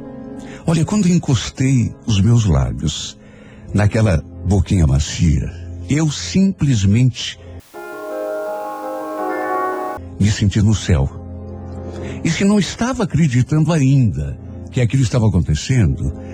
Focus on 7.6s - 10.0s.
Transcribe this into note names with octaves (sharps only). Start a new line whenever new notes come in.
G#3 F4
D#3
C4
D#3
G#3
D#3
C4
D#3
G#3 F#4
F4
A#2
F#4
C#4
A#2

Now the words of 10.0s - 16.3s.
me senti no céu. E se não estava acreditando ainda que aquilo estava acontecendo,